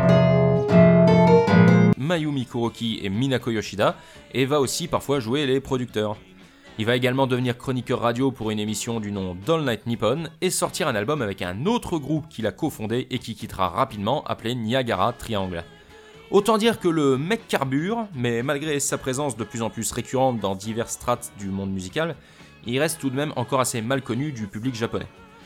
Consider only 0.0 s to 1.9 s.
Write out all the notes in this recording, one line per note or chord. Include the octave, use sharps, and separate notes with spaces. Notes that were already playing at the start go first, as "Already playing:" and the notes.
Already playing: E2 C3 F3
G#4
F2 C3 F3 A3
A4
A#4
A#2 F3 G#3 B4
C5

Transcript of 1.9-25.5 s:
Mayumi Kuroki et Minako Yoshida, et va aussi parfois jouer les producteurs. Il va également devenir chroniqueur radio pour une émission du nom Doll Night Nippon et sortir un album avec un autre groupe qu'il a cofondé et qui quittera rapidement appelé Niagara Triangle. Autant dire que le mec carbure, mais malgré sa présence de plus en plus récurrente dans diverses strates du monde musical, il reste tout de même encore assez mal connu du public japonais.